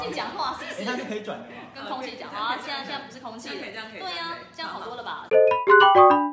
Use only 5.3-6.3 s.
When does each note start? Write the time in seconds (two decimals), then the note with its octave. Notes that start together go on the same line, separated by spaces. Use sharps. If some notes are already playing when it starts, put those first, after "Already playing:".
5.31 A4 C5 D#5
5.47 B5 D#7
5.67 G4 G#4 C6 F#6
5.80 G5 B5 D6 F#7
5.95 F#4 D5 G5 C#6 D#6
6.10 D4 B5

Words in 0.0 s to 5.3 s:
空气讲话是不哎，他是是？可以转的？跟空气讲话，现在现在不是空气了，这样可以这样可以对呀这样好多了吧？